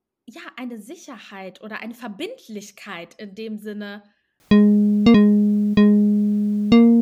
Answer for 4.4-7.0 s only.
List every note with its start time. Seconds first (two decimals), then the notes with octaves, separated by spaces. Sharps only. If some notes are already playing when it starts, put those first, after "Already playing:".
4.51 G#3
5.06 A#3
5.14 G#3
5.77 G#3
6.72 A#3